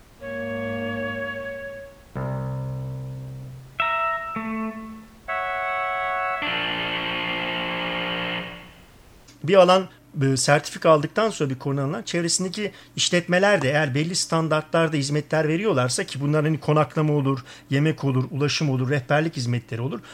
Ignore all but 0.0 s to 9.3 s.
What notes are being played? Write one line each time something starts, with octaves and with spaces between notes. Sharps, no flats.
G#2 A#3 C#5
C2
E5 A#5
A3
C#5 E5 F#5
F3 D4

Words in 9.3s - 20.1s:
bir alan sertifika aldıktan sonra bir konu alınan çevresindeki işletmeler de eğer belli standartlarda hizmetler veriyorlarsa ki bunlar hani konaklama olur, yemek olur, ulaşım olur, rehberlik hizmetleri olur.